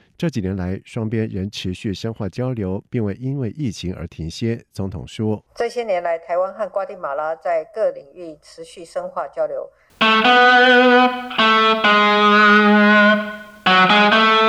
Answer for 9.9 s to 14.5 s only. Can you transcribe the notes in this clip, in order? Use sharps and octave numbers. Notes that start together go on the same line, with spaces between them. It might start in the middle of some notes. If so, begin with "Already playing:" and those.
A3
B3
A3
G#3
F#3
G#3
A3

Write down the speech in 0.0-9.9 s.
这几年来，双边仍持续深化交流，并未因为疫情而停歇。总统说：“这些年来，台湾和瓜地马拉在各领域持续深化交流，